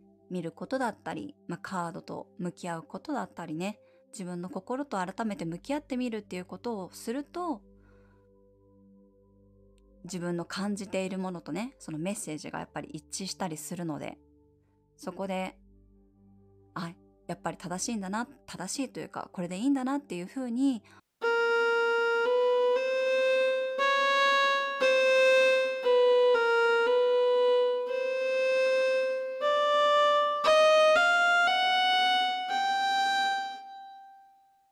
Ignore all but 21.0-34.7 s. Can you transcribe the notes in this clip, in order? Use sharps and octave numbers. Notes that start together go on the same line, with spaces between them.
A#4
B4
C5
C#5
C5
B4
A#4
B4
C5
D5
D#5
F5
F#5
G5